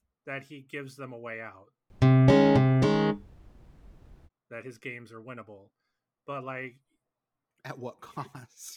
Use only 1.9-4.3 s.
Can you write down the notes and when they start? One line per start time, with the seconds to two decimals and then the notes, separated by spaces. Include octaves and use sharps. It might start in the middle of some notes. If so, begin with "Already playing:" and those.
2.02 C3
2.28 D#3 G#3 C#4
2.56 C3
2.82 D#3 G#3 C#4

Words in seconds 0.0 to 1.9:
that he gives them a way out